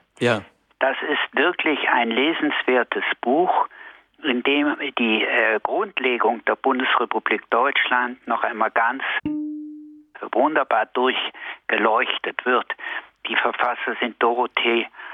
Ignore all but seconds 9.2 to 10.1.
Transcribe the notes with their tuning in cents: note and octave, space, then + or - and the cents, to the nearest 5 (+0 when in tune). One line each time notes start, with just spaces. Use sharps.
D4 +45